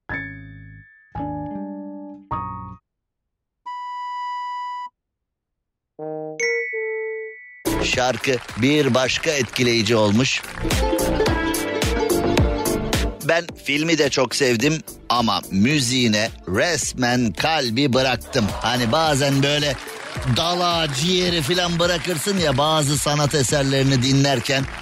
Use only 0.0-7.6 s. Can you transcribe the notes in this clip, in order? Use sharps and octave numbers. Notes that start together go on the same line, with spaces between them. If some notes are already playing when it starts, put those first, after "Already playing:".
G#1 C#3 C#4 G#6 A6 C#7
G#1 D#2 D#3 D4 G#5
G3 G#3
A#1 F#2 F3 A#5 C#6 D#6
B5
D#3
A#4 B6 C#7
A4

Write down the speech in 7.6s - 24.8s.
Şarkı bir başka etkileyici olmuş. Ben filmi de çok sevdim ama müziğine resmen kalbi bıraktım. Hani bazen böyle dala ciğeri falan bırakırsın ya bazı sanat eserlerini dinlerken